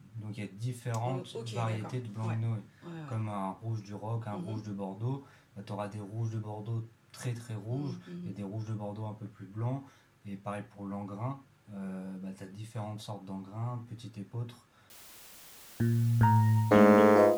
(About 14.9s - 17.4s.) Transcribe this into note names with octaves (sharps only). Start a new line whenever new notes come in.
A#2
A2 A#5
G#2 G#3 A3 D4
A3
F4 B4 D#5